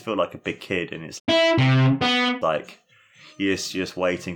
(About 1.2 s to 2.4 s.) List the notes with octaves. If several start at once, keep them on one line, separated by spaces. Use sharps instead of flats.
E4
C3
B3